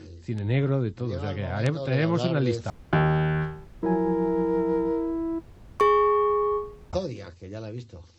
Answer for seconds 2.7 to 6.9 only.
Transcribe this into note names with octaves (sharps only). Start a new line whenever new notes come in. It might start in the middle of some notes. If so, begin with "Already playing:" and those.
D#2
F3 F#3 E4 A#4 G#5
G#4 C#6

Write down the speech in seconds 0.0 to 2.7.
cine negro, de todo. O sea que traeremos una lista.